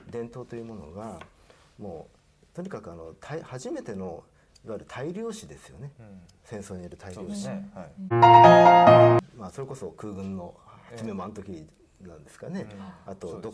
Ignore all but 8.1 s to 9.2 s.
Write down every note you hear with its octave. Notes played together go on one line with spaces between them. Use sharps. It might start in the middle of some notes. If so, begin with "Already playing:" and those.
Already playing: A#2
F5 A#5
A#5
F3 D#5 G#5
F5 A#5
A#2 D#5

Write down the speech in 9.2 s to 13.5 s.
まあ、それこそ空軍の初めもあの時なんですかね、あとそうです。